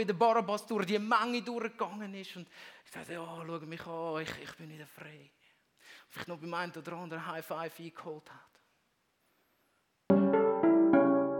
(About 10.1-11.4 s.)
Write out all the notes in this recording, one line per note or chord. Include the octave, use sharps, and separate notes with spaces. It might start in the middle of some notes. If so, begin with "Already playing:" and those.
Already playing: G3 C#4
A4
E4
C#4